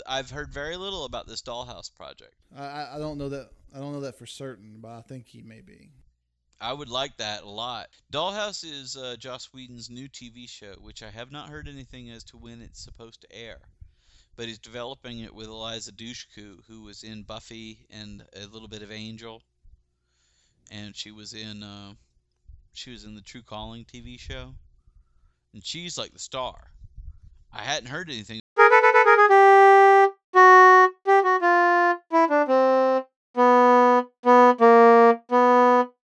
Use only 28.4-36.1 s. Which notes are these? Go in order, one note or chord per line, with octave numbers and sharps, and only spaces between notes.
G#4 A#4
A4 B4
A4 B4
A4 B4
G#4 A#4
G#4
G4
F#4
G4
F#4
F4
E4
D4
C4
B3
B3
A#3
B3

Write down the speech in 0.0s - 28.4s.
I've heard very little about this Dollhouse project. I, I I don't know that. I don't know that for certain, but I think he may be. I would like that a lot. Dollhouse is uh, Joss Whedon's new TV show, which I have not heard anything as to when it's supposed to air. But he's developing it with Eliza Dushku, who was in Buffy and a little bit of Angel, and she was in uh, she was in the True Calling TV show, and she's like the star. I hadn't heard anything